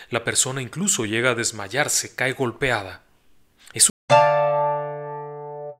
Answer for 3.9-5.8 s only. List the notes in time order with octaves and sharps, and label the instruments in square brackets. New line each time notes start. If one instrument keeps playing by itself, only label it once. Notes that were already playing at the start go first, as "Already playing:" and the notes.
[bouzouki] D3 D5 F5 A5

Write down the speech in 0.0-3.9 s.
la persona incluso llega a desmayarse, cae golpeada. Es